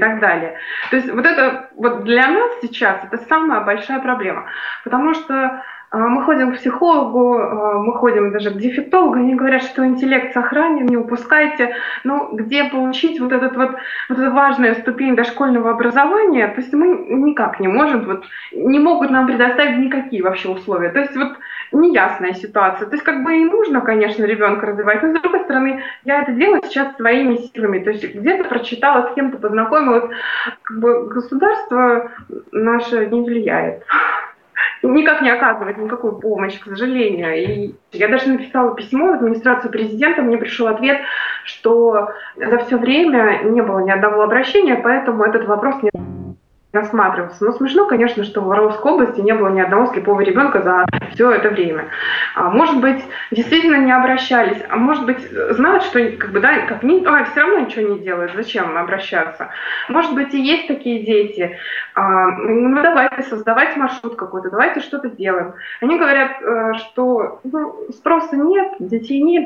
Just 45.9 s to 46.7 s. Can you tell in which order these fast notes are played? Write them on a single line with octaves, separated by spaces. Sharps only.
F3 F#2 C3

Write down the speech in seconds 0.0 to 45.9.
так далее. То есть вот это вот для нас сейчас это самая большая проблема, потому что а, мы ходим к психологу, а, мы ходим даже к дефектологу, они говорят, что интеллект сохранен, не упускайте. Но где получить вот, этот вот, вот эту важную ступень дошкольного образования, то есть мы никак не можем, вот, не могут нам предоставить никакие вообще условия. То есть вот неясная ситуация. То есть как бы и нужно, конечно, ребенка развивать, но с другой стороны, я это делаю сейчас своими силами. То есть где-то прочитала, с кем-то познакомилась. Как бы государство наше не влияет никак не оказывает никакую помощь, к сожалению. И я даже написала письмо в администрацию президента, мне пришел ответ, что за все время не было ни одного обращения, поэтому этот вопрос не